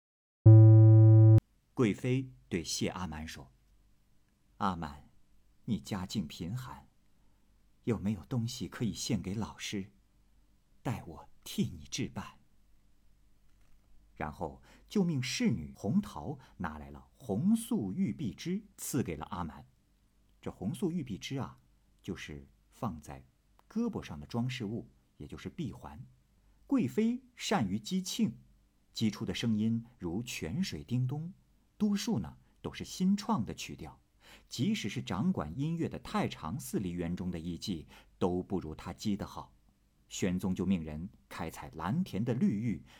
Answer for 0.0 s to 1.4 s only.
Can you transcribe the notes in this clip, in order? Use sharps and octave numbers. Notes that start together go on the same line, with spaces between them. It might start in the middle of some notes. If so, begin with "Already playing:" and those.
A2